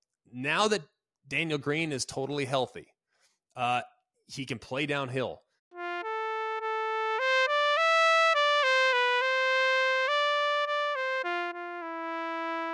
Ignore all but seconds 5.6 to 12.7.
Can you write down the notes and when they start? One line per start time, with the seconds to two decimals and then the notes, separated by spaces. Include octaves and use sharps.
5.74 F4
6.03 A4
6.61 A4
7.19 C5
7.48 D5
7.77 E5
8.34 D5
8.63 C5
8.93 B4
9.21 C5
10.08 D5
10.67 D5
10.95 C5
11.24 F4
11.53 F4
11.82 E4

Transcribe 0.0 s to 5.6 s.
now that Daniel Green is totally healthy, uh, he can play downhill.